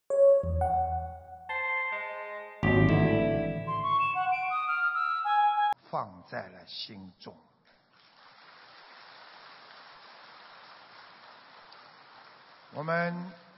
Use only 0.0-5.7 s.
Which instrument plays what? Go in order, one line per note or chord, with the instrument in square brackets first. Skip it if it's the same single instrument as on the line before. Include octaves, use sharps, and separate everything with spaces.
[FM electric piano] C#5
E2
F#5
[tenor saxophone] C5 [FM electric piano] A5
[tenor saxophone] G#3
[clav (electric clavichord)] G#1 [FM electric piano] A#2 F#3 [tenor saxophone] G4
[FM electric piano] A2 E3 [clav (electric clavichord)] D3 [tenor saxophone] E4
[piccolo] C6
C#6
E7
F#5
D7
D#6
F6
E6
G#5
G#5